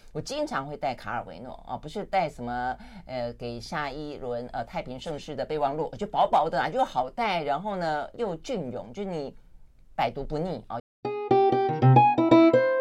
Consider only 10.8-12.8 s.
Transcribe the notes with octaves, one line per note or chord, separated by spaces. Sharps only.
G#4
G4
G4
D#3
C3
G#5
E4
E4
C5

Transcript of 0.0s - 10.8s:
我经常会带卡尔维诺啊，不是带什么呃给下一轮呃太平盛世的备忘录，就薄薄的啊，就好带，然后呢又隽永，就你。百读不腻啊！